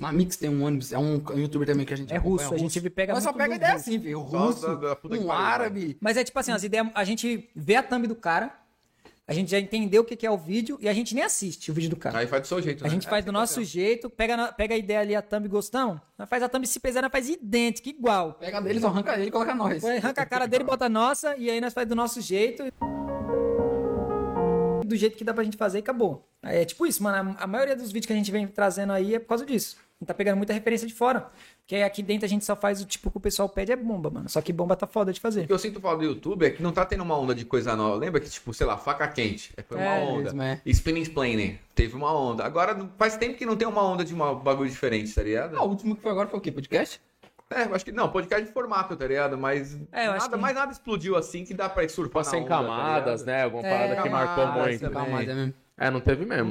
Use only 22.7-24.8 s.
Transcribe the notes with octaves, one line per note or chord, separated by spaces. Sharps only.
C#2 A#5
C#5
C#2
A#4
C5
C2 A#4
G#4
C2
G#4
F3 A#4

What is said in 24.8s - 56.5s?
do jeito que dá pra gente fazer e acabou. É tipo isso, mano. A a maioria dos vídeos que a gente vem trazendo aí é por causa disso. Gente tá pegando muita referência de fora. Porque aqui dentro a gente só faz o tipo que o pessoal pede é bomba, mano. Só que bomba tá foda de fazer. O que eu sinto falta do YouTube é que não tá tendo uma onda de coisa nova. Lembra que, tipo, sei lá, faca quente. Foi uma É, onda. mesmo, é. Spinning Explaining. Teve uma onda. Agora não- faz tempo que não tem uma onda de uma bagulho diferente, tá ligado? Ah, o último que foi agora foi o quê? Podcast? É, eu acho que não, podcast de formato, tá ligado? Mas É, nada, que- mais nada explodiu assim que dá pra ir surfar sem tá camadas, ligado? né? Alguma É, parada que marcou muito. é mesmo. É, não teve mesmo.